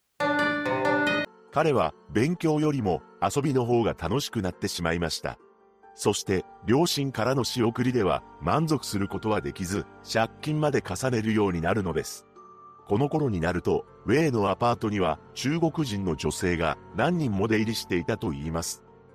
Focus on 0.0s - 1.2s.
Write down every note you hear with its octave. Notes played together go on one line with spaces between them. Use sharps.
D4
D5
C3
D4
D#5